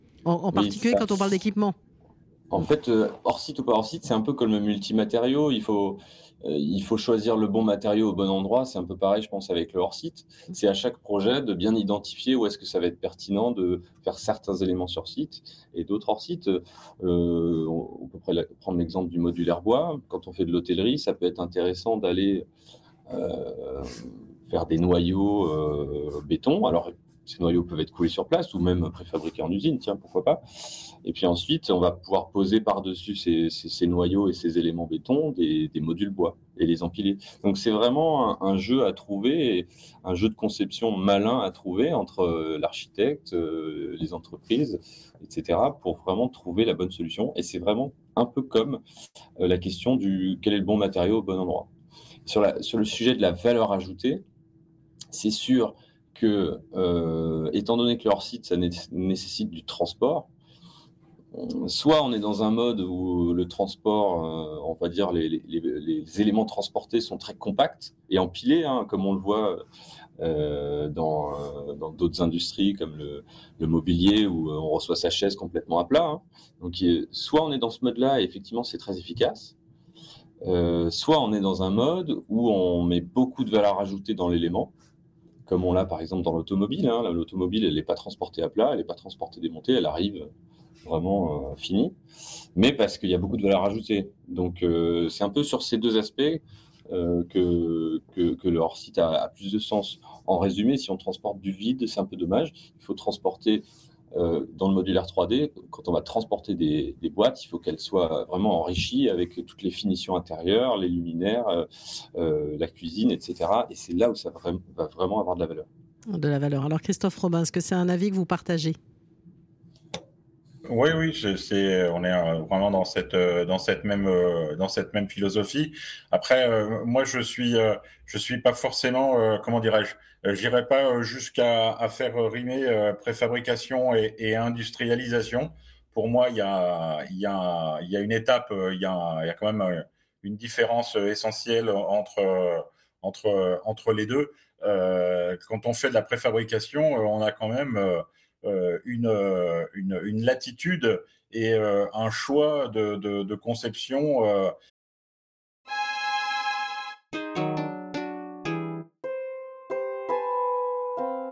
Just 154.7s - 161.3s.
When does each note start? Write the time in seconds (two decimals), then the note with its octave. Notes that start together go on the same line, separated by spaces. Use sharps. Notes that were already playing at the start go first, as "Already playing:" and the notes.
155.69 G#5 C6 E6
157.13 D#4 G#4 C5
157.35 D#3 F#3 C#5
157.57 D4
157.94 D4 F#4
158.45 E3 G3 G#4
159.04 C5
159.70 G4 C5
160.09 B4 G#5 A5
160.97 C4 F5